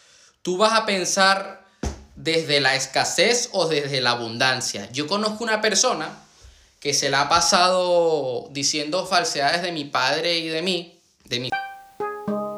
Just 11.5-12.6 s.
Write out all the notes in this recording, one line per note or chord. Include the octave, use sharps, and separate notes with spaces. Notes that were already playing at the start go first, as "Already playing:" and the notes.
G5
G#4
G#3